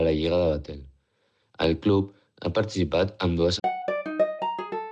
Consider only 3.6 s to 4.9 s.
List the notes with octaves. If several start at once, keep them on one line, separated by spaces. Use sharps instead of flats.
F#5
D5
D#4
D#5
A#5
G#4
A4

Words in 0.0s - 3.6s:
la Lliga de Batel. El club ha participat amb dues